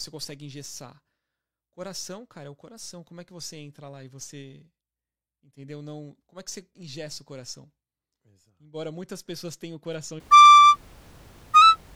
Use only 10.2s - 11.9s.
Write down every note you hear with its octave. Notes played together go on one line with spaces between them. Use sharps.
D6
D#6
E6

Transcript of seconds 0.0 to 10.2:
você consegue engessar. Coração, cara, é o coração. Como é que você entra lá e você. Entendeu? Não. Como é que você engessa o coração? Exato. Embora muitas pessoas tenham o coração